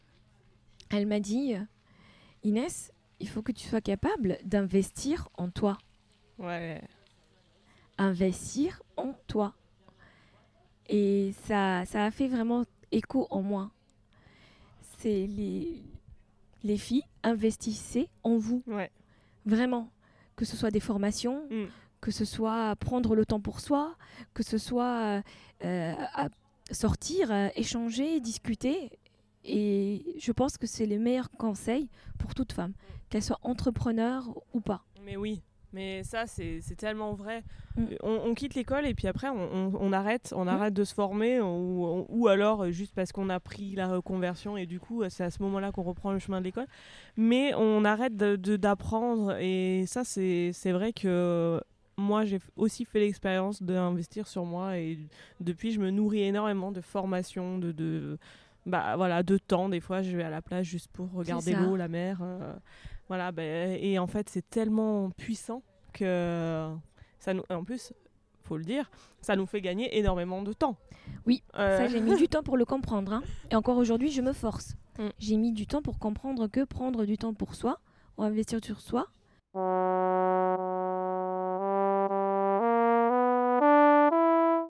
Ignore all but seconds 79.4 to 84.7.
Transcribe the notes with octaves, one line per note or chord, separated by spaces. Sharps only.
F#3
F#3
G3
G3
A#3
B3
D4
E4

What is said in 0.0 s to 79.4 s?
Elle m'a dit Inès, il faut que tu sois capable d'investir en toi. Ouais. Investir en toi. Et ça, ça a fait vraiment écho en moi. C'est les, les filles, investissez en vous. Ouais. Vraiment. Que ce soit des formations, Mm. que ce soit prendre le temps pour soi, que ce soit euh, à sortir, euh, échanger, discuter. Et je pense que c'est le meilleur conseil pour toute femme, qu'elle soit entrepreneur ou pas. Mais oui. Mais ça, c'est tellement vrai. Mm. On, on quitte l'école et puis après, on, on- on arrête, on Mm. arrête de se former ou, ou alors euh, juste parce qu'on a pris la reconversion et du coup, euh, c'est à ce moment-là qu'on reprend le chemin de l'école. Mais on arrête de- de- d'apprendre et ça, c'est vrai que moi, j'ai aussi fait l'expérience d'investir sur moi et depuis, je me nourris énormément de formations, de, de, bah, voilà, de temps. Des fois, je vais à la plage juste pour regarder l'eau, la mer. euh, voilà, ben, et en fait, c'est tellement puissant que ça nous. En plus, faut le dire, ça nous fait gagner énormément de temps. Oui, Euh, Ça, j'ai mis du temps pour le comprendre. hein. Et encore aujourd'hui, je me force. Mm. J'ai mis du temps pour comprendre que prendre du temps pour soi, ou investir sur soi,